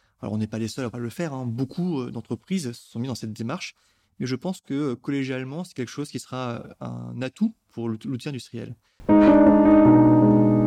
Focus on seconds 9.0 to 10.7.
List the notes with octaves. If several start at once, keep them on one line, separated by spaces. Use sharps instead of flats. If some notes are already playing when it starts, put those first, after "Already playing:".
G#3 D#4
D4
G#3 D4
D#4
B2 D#4
G#3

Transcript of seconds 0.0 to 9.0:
Alors, on n'est pas les seuls à le faire. Hein. Beaucoup euh, d'entreprises se sont mis dans cette démarche. Mais je pense que euh, collégialement, c'est quelque chose qui sera euh, un atout pour l'outil industriel.